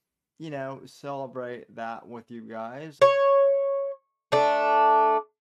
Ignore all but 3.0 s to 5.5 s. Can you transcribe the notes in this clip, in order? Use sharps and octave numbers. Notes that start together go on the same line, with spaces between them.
C#5
A3 D4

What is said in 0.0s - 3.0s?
you know, celebrate that with you guys.